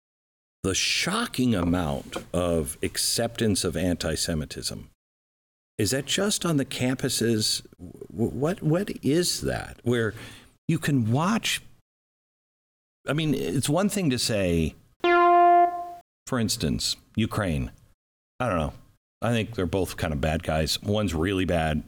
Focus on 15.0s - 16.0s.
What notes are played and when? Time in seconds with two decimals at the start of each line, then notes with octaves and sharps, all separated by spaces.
15.04 F4